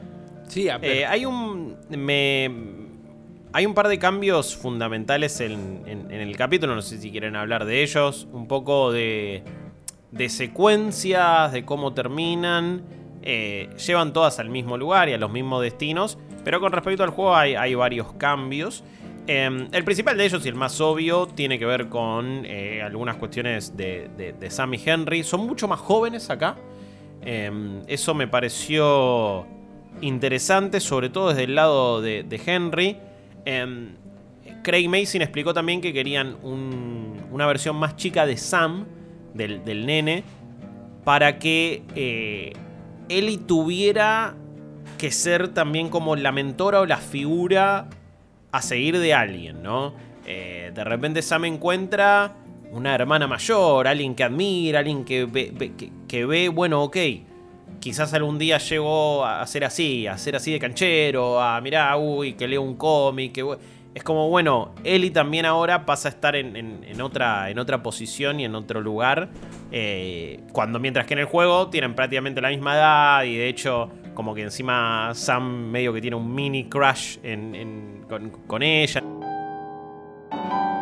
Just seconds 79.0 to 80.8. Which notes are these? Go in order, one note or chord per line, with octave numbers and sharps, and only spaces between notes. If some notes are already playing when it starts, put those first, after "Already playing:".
Already playing: E1 D#2 D#3 F#5
G5
A1 G2 F#3 F#5 A5
G5 B5